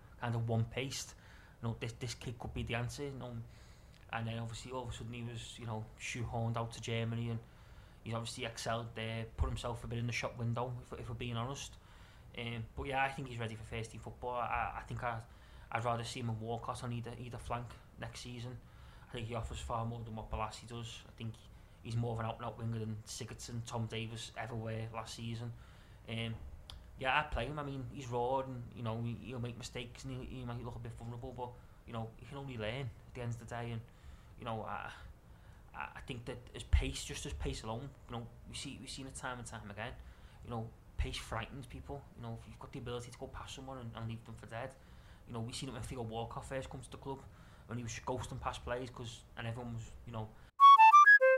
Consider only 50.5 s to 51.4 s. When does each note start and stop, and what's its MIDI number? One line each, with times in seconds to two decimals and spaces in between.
50.61 50.75 85
50.78 50.90 81
50.92 51.03 86
51.06 51.16 92
51.21 51.35 72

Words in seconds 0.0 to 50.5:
kind of one paced. You know, this this kid could be the answer. You know, and then obviously all of a sudden he was, you know, shoehorned out to Germany, and he's obviously excelled there, put himself a bit in the shop window, if, if we're being honest. Um, but yeah, I think he's ready for first team football. I, I think I, I'd rather see him in Walcott on either either flank next season. I think he offers far more than what Bolasie does. I think he's more of an out-and-out winger than Sigurdsson, Tom Davies ever were last season. Um, yeah, I play him. I mean, he's raw and you know he, he'll make mistakes and he, he might look a bit vulnerable, but you know he can only learn at the end of the day. And you know, I, I think that his pace, just his pace alone, you know, we see we've seen it time and time again. You know, pace frightens people. You know, if you've got the ability to go past someone and, and leave them for dead. You know, we've seen it when Theo Walcott first comes to the club when he was ghosting past plays because and everyone was you know